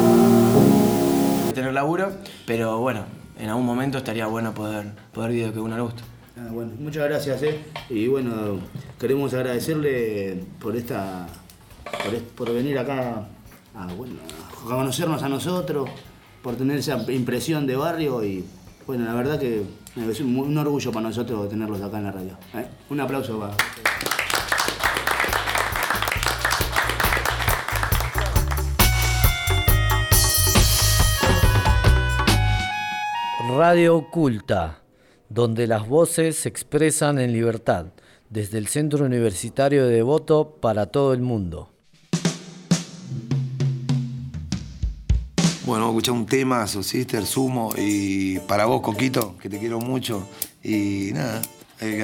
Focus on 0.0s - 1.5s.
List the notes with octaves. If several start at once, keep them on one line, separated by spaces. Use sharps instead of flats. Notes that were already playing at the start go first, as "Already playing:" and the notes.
Already playing: A#1 A#2 G3
C#2 C#3 F3 G#3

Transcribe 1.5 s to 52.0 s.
tener laburo, pero bueno, en algún momento estaría bueno poder, poder vivir de lo que uno le gusta. Ah, bueno, muchas gracias, ¿eh? Y bueno, queremos agradecerle por esta. por, por venir acá a, bueno, a conocernos a nosotros, por tener esa impresión de barrio y bueno, la verdad que es un, un orgullo para nosotros tenerlos acá en la radio. ¿eh? Un aplauso para. Radio Oculta, donde las voces se expresan en libertad, desde el Centro Universitario de Devoto para todo el mundo. Bueno, escuchar un tema, So Sister, Sumo, y para vos, Coquito, que te quiero mucho. Y nada,